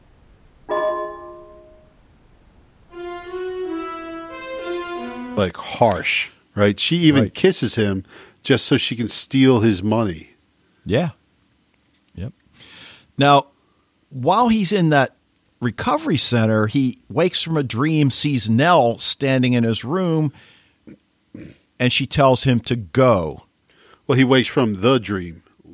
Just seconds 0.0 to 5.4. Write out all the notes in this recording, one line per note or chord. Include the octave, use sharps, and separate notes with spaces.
D4 F4 G#4 D#5 C6
F4
F#4
E4
C5
F4
B3